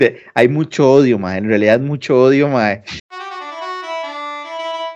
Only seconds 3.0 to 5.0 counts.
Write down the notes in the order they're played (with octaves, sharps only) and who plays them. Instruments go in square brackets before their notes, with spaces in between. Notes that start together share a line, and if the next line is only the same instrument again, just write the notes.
[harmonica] F#4
G4
F#4
D4
E4
F#4
E4
D4
E4
E4
E4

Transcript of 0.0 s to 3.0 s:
hay mucho odio, ma, en realidad mucho odio, ma,